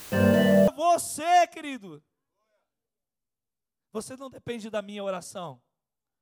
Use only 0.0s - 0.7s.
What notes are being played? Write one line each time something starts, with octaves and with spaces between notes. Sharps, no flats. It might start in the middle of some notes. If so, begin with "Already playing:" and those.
G2 D#3 G3 A#3 C5 D5
D5 E5